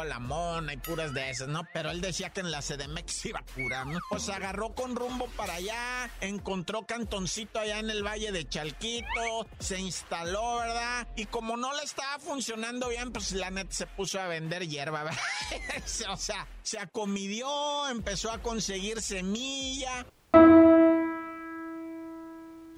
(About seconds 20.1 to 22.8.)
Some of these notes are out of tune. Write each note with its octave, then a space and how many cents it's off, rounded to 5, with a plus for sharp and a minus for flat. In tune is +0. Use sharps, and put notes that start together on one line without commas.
E4 -15